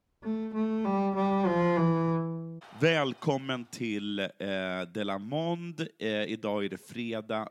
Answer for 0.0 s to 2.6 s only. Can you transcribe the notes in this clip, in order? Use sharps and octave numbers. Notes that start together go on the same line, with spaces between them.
A3
A3
G3
G3
F3
E3